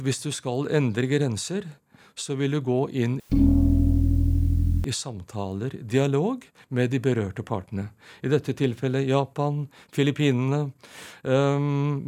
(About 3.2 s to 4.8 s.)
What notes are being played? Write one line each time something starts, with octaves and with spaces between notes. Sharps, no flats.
E1 C#4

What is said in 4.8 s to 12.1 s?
i samtaler, dialog, med de berørte partene. I dette tilfellet Japan, Filippinene, um,